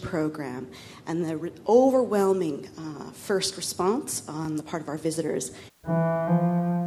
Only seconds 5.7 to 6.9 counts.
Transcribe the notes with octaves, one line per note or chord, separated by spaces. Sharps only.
E3
F3